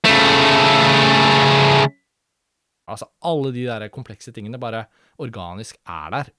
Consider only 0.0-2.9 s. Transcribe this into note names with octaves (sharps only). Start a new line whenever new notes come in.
C#3 A3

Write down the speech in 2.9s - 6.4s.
Altså alle de der komplekse tingene bare organisk er der